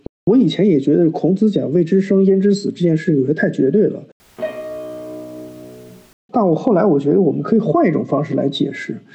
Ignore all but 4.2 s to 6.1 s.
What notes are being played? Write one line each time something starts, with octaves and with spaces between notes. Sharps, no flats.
B1 D#5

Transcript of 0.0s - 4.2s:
我以前也觉得孔子讲“未知生焉知死”这件事有些太绝对了，